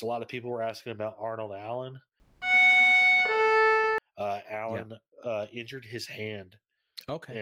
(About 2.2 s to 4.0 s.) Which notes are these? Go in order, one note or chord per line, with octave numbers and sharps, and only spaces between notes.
F#5
A4